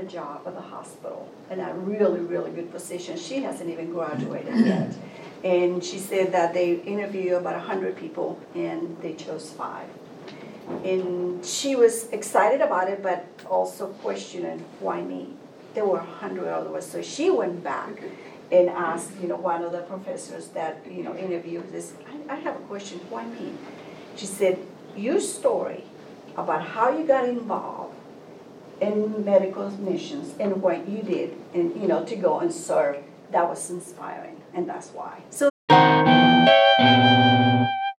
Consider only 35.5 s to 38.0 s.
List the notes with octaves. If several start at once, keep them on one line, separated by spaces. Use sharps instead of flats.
D#3 C4 D4 A#4 C5 F#5
E3 F3 B3 G5
C#5 E5
A#2 B3 C4